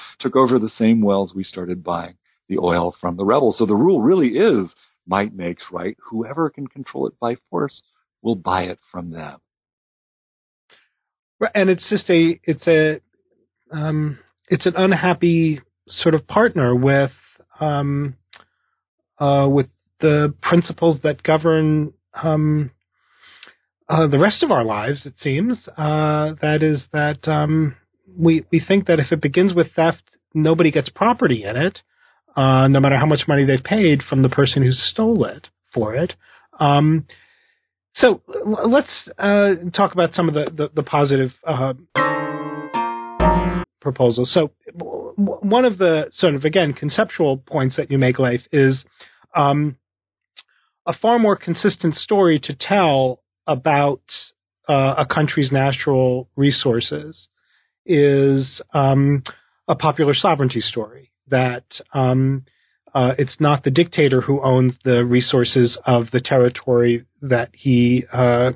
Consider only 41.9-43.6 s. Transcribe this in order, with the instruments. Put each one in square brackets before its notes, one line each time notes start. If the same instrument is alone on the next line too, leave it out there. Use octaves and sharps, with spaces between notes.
[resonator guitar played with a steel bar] D3 D#3 C#4 [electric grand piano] C5 [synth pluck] C6 E6 A#6
[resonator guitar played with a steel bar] A#3 F4 A#5
[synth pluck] A1 [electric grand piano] G2 F3 F#3 [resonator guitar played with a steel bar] A#3 [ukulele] D5 D#5 A#5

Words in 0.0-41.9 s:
took over the same wells, we started buying the oil from the rebels. So the rule really is might makes right. Whoever can control it by force will buy it from them. And it's just a, it's a, um, it's an unhappy sort of partner with, um, uh, with the principles that govern um, uh, the rest of our lives, it seems. Uh, that is that um, we we think that if it begins with theft, nobody gets property in it, uh, no matter how much money they've paid from the person who stole it for it. Um, so let's uh, talk about some of the the, the positive uh,